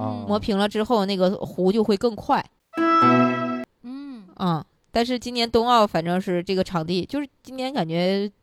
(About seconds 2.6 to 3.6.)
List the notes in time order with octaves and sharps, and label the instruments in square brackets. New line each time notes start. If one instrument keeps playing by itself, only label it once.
[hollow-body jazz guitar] E4 [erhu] E5
[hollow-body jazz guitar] B2